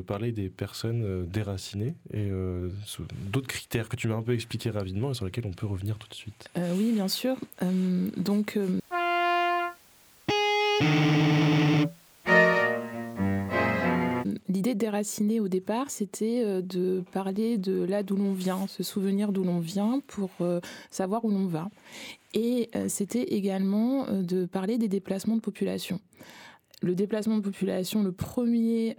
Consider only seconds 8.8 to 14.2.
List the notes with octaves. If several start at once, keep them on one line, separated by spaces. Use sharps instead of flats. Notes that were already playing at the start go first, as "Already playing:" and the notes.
F4
G#4
D3 D#3
F3 A3 F#4 A#4 D5 D#5
A#2
G2
F#2 A#2 G#3 G#4 C5 E5
B2 F3